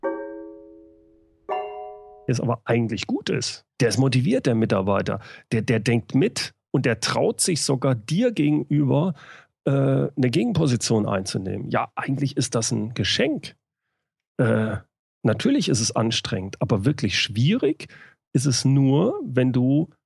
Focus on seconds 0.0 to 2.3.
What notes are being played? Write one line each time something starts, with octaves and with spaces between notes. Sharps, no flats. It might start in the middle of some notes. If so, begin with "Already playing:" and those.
E4 G#4 C#5
G#4 D#5 F#5 B5